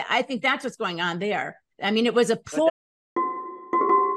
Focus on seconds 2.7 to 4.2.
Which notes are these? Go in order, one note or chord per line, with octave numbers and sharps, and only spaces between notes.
F#4
F#4
G4
F#4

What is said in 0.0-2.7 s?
I think that's what's going on there. I mean, it was a ploy.